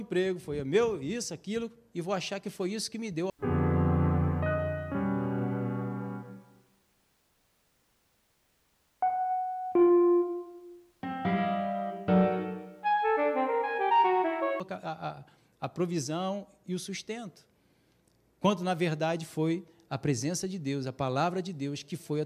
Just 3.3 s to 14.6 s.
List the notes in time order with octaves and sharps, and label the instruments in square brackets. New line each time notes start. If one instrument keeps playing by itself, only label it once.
[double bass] F2 D3 [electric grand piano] B3 G4 G#4
[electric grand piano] D#5 F#6
[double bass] B2 [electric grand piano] G3 C#4
[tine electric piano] F#5
F4
[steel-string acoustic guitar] C4
G3 E4 D#5 F5
F#3 D#4 A4 A#4 D5
[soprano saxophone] G#5
A4
D4
C4
A#4
G#5
G4
A#5
F#4
E4
C#5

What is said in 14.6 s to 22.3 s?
a, a, a provisão e o sustento. Quando, na verdade, foi a presença de Deus, a palavra de Deus que foi à